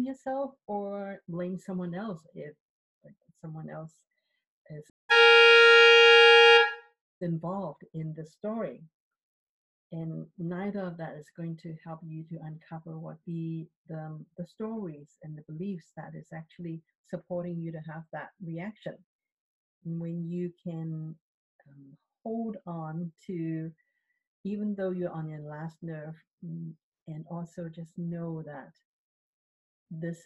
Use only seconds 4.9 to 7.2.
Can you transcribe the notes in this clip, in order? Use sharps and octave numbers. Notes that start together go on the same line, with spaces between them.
A#4 G#5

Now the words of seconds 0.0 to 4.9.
yourself or blame someone else if someone else is